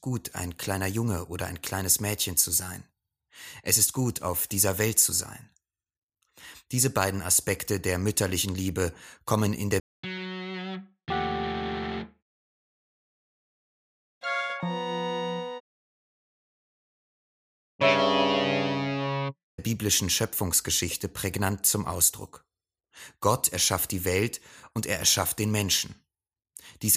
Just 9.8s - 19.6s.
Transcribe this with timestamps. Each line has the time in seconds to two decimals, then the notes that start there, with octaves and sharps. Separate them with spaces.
10.04 F#3
11.08 D#2 F3 A3 G4 F#5
14.24 C#5 F5 F6 G#6
14.63 F3 B3 A#5
17.81 G2 C#3 C#5 E5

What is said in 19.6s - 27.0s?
biblischen Schöpfungsgeschichte prägnant zum Ausdruck. Gott erschafft die Welt und er erschafft den Menschen. Dies